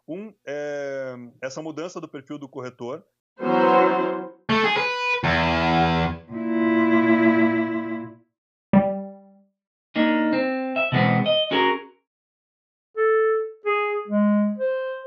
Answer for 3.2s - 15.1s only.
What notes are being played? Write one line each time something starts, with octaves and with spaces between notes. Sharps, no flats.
E3 F#3 B3 C#4 C5
A3
G#4
B4
E2
A#2 E4
G3
A#3 D4 D#4
C4
E5
B2 E3 G#3 B3 C4
D#5
C#4 F#4 G#4 A#4
A4
G#4
G#3
C5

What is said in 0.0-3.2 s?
Um é essa mudança do perfil do corretor,